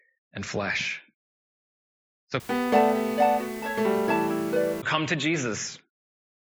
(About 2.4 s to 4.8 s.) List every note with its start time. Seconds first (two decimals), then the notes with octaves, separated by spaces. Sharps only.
2.49 B3 G4
2.72 A3 D5 F#5 A5
2.95 G4
3.18 D5 F#5 A5
3.40 F#4
3.62 C#5 E5 A5
3.77 A3
3.85 G3 F#4
4.07 E3 C#5 E5 A5
4.30 E4
4.53 B4 D5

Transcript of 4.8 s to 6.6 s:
come to Jesus,